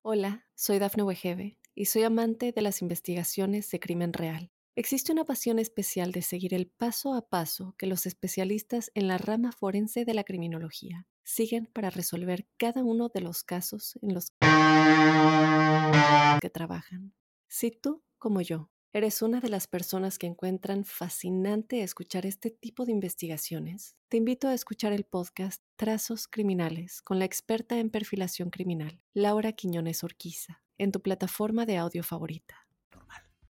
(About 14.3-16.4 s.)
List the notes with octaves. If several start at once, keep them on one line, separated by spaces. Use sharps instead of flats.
D#3
D3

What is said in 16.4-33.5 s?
que trabajan. Si tú, como yo, eres una de las personas que encuentran fascinante escuchar este tipo de investigaciones, te invito a escuchar el podcast Trazos Criminales con la experta en perfilación criminal, Laura Quiñones Orquiza, en tu plataforma de audio favorita.